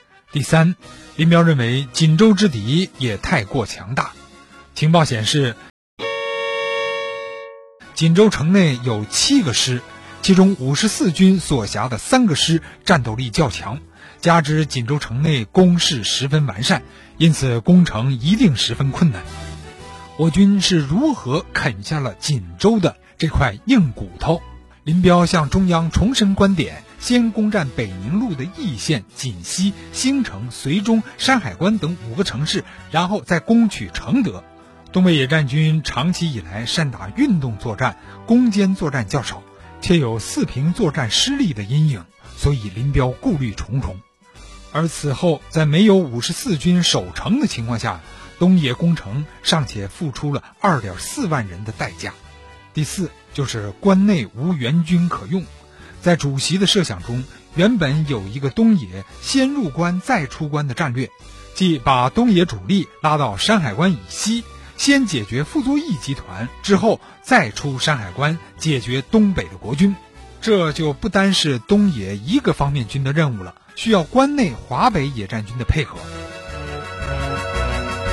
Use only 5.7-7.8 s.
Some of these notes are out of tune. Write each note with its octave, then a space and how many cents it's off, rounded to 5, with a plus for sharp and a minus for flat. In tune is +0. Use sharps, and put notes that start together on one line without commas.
A#4 -30 C#5 +0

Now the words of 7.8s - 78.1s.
锦州城内有七个师，其中五十四军所辖的三个师战斗力较强，加之锦州城内工事十分完善，因此攻城一定十分困难。我军是如何啃下了锦州的这块硬骨头？林彪向中央重申观点：先攻占北宁路的易县、锦西、兴城、绥中、山海关等五个城市，然后再攻取承德。东北野战军长期以来善打运动作战，攻坚作战较少，且有四平作战失利的阴影，所以林彪顾虑重重。而此后在没有五十四军守城的情况下，东野攻城尚且付出了二点四万人的代价。第四就是关内无援军可用，在主席的设想中，原本有一个东野先入关再出关的战略，即把东野主力拉到山海关以西，先解决傅作义集团，之后再出山海关解决东北的国军。这就不单是东野一个方面军的任务了，需要关内华北野战军的配合。